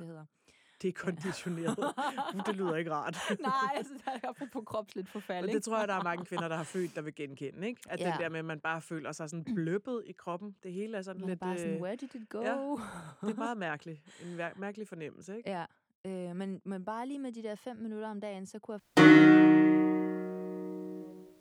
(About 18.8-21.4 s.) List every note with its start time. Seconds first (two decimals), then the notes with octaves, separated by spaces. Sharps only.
18.97 D#3 F#3